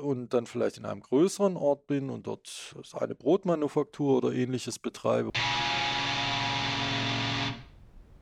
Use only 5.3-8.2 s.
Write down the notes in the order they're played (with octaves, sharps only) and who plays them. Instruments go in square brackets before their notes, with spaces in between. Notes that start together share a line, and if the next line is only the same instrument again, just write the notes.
[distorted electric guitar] A#2 C#3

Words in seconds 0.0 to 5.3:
und dann vielleicht in einem größeren Ort bin und dort eine Brotmanufaktur oder ähnliches betreibe,